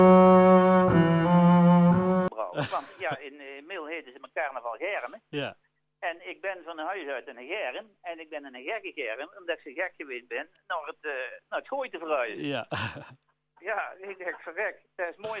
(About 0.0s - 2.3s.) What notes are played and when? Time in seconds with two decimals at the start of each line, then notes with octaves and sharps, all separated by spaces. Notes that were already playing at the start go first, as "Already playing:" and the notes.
Already playing: F#3
0.91 E3
1.25 F3
1.94 F#3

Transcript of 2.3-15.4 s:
brouwen. Want ja, in uh, Mil heten ze mijn carnaval germen. Ja. En ik ben van huis uit een germ. En ik ben een gekke germ, omdat ik zo gek geweest ben, naar het, uh, naar het gooi te verhuizen. Ja. Ja, ik denk, verrek, dat is mooi